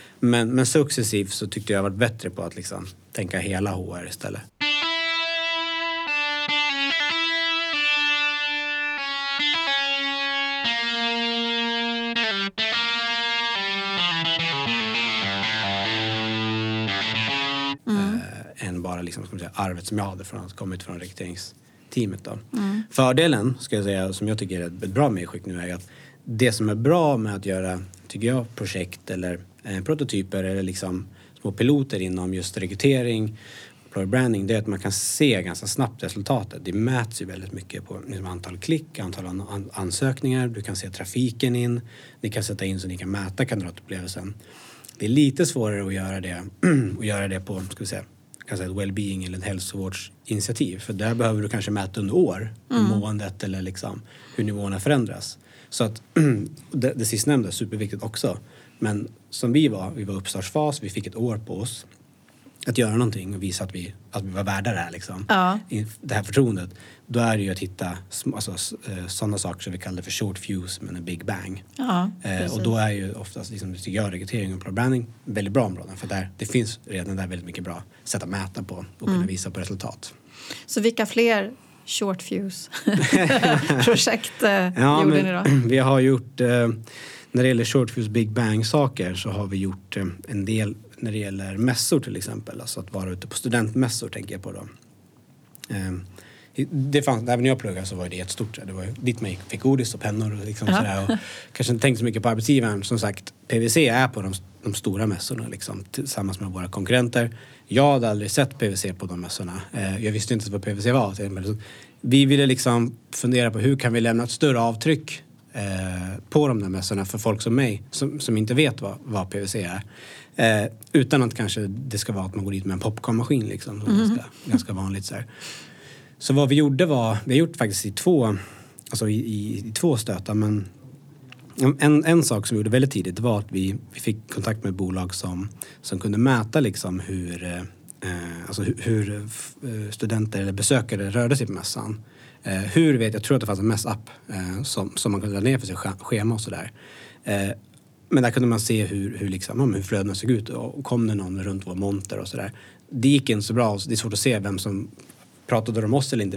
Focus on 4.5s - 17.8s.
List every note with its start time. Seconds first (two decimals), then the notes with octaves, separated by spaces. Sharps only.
4.62 D4
4.82 E4
6.07 D4
6.49 D4
6.69 C#4
6.90 E4
7.00 D4
7.10 E4
7.73 D4
8.98 C#4
9.40 D4
9.54 E4
9.67 C#4
10.64 A#3
12.16 A#3
12.23 A3
12.31 G3
12.59 A3
12.72 A#3
13.55 G3
13.97 F3
14.11 E3
14.25 E3
14.39 E3
14.52 C#3
14.67 A#2
14.80 A2
14.94 A#2
15.08 A2
15.22 G2
15.43 A2
15.63 G2
15.85 A2
16.88 G2
17.02 A2
17.16 A2
17.30 C#3